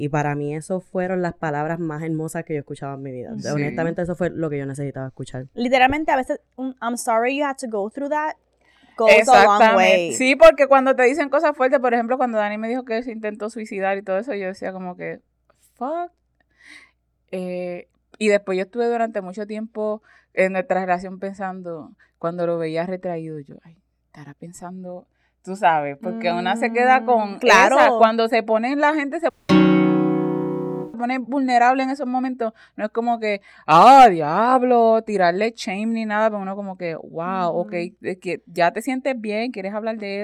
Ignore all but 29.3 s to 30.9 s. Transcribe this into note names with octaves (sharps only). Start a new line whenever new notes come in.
D#3 F#3 B3 C#4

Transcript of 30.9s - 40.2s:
pone vulnerable en esos momentos, no es como que, ah, diablo, tirarle shame ni nada, pero uno como que, wow, ok, es que ya te sientes bien, quieres hablar de